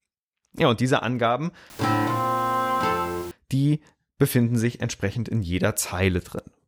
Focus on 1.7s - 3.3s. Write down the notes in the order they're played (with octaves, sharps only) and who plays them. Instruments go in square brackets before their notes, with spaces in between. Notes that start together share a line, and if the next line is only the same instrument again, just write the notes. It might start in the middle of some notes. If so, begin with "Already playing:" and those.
[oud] A2 D3 C4
[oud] A#2 [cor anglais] C4
[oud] F2 A4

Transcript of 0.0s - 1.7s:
Ja, und diese Angaben,